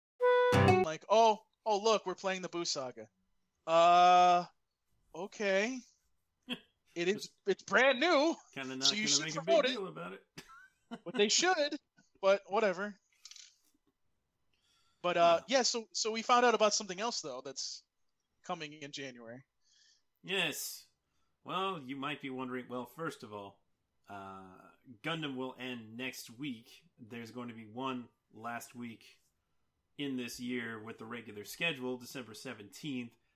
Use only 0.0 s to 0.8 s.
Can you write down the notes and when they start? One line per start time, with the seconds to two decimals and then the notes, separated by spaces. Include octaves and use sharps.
0.21 B4
0.52 E2 G2 C3
0.68 F#4